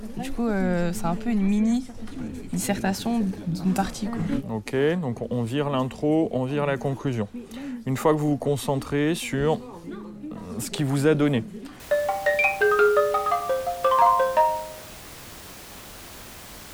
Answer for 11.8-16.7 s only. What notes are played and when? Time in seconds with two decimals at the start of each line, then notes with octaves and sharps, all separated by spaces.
11.91 D5
12.09 G5
12.26 D5 A#6
12.39 D7
12.44 G5 D#7
12.61 G#4 G6
12.71 D#6
12.79 G#4 F6
12.97 D5 D#6
13.14 G5 D#6
13.26 D#6
13.31 F5 D6
13.49 C5
13.67 F5
13.84 C5 D6
13.91 C6
13.99 A#5
14.02 F5 C6
14.20 C5
14.37 D#5 A#5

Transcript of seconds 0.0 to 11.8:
Du coup, euh, c'est un peu une mini dissertation d'une partie. Quoi. Ok, donc on vire l'intro, on vire la conclusion. Une fois que vous vous concentrez sur ce qui vous a donné,